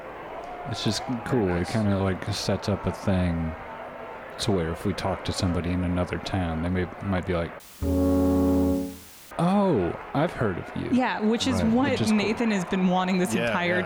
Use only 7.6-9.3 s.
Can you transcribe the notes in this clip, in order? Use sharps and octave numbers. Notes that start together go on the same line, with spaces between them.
E2 F#3 A3 C#4